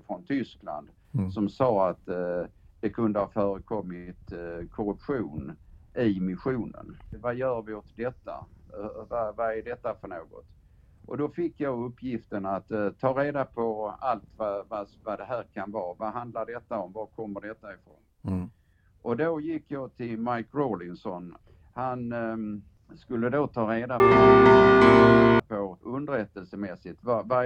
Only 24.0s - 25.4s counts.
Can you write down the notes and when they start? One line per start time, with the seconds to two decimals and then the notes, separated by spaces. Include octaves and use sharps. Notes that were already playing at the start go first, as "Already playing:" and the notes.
Already playing: C2 A#2 G4
24.11 C2
24.45 C2
24.81 A#2